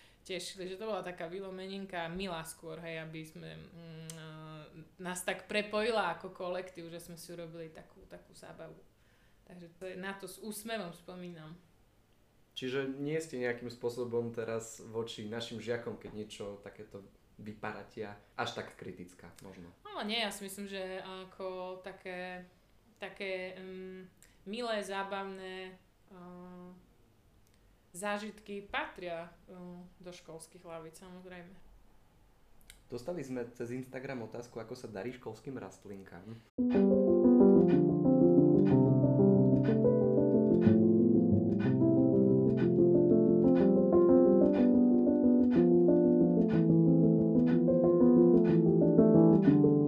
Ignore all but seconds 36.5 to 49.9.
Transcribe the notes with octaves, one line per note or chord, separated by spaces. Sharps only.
B3
G3
C5
F4
B3
G3
F3
D3
F4
C4
F3
D3
G3
C3
C3
D4
G3
C3
D4
A3
B4
G4
D4
A3
F3
A2
F4
B3
F3
A2
G3
C3
E4
C4
G3
C3
A3
F3
F3
D4
A3
F3
C4
G3
C5
F4
C4
G3
D4
B3
B3
F4
D4
B3
B3
F3
F4
D4
B3
F3
A3
E3
E3
C4
A3
E3
B3
F3
C5
F4
B3
F3
A3
E3
G4
D4
A3
E3
G3
D3
A4